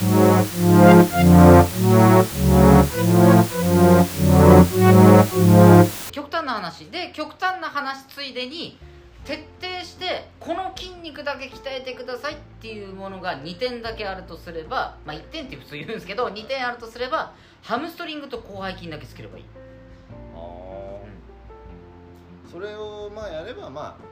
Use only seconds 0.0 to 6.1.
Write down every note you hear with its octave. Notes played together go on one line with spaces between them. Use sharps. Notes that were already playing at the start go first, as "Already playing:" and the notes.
Already playing: G#2 F#3
G#2 F3
F5
F2 D3 F3 F5
A2 F#3
D2 C#3 F#3
A2 F3 B4
C#5
F#2 F3 B4
F2 D3 F#3
B4
G#2 F#3 F#4
G#2 F3 F#4
G#4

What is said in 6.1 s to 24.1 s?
極端な話。で極端な話ついでに 徹底してこの筋肉だけ鍛えてくださいっていうものが2点だけあるとすればまあ1点って普通言うんですけど2点あるとすればハムストリングと広背筋だけつければいい、あそれをまあやればまあ